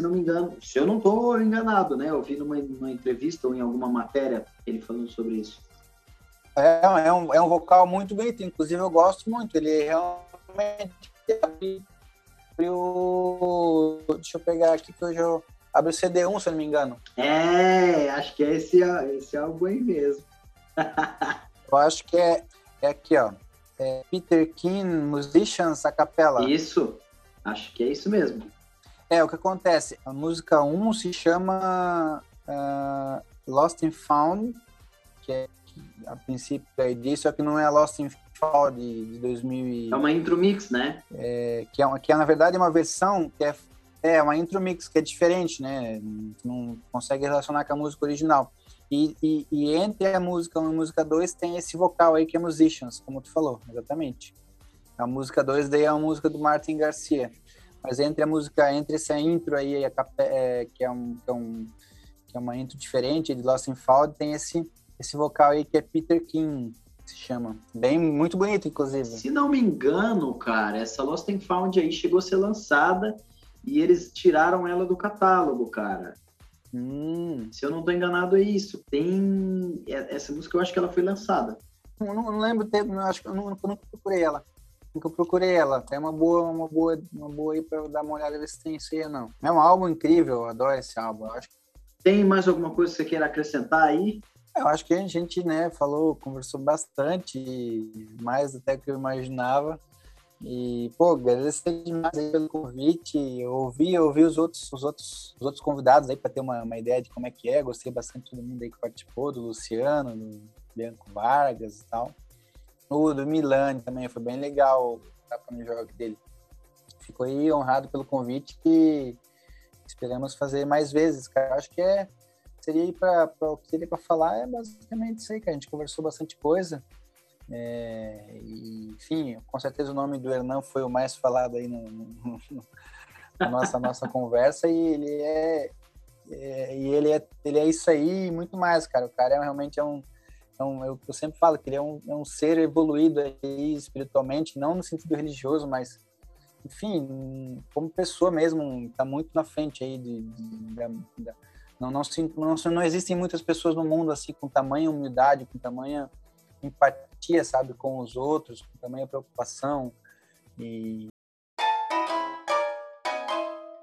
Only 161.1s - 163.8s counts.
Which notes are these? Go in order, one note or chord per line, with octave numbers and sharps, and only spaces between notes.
A#4 F5 G#5 A5
E4 F#4 D#5
C#3 C4 E4
A#4 D5 G#5
B3 C#4 D#5 G#5
E4 D#5 C6